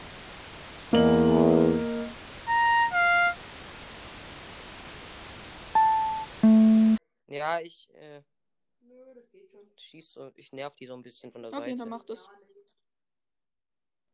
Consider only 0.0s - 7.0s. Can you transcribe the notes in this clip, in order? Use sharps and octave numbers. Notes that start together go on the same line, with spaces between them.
E2 A#3 D#5 F#7
A#5
F5
A5
A3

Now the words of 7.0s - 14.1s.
Ja, ich äh, Nö, das geht schon. schieß so, ich nerv die so ein bisschen von der Okay, Seite. dann mach das.